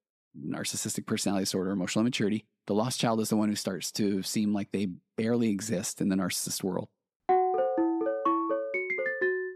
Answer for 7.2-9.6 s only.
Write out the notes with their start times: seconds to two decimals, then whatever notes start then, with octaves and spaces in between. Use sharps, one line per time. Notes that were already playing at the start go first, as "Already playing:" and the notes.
7.29 F#4 F#5
7.54 A4 C5
7.78 E4
8.01 A4
8.06 C#5
8.25 E4 C#6
8.49 A4 C#5
8.74 F#4 C#7
8.90 C7
8.98 A4 C5
9.06 A6
9.21 F#4 A6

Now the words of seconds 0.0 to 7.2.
narcissistic personality disorder, emotional immaturity, the lost child is the one who starts to seem like they barely exist in the narcissist world.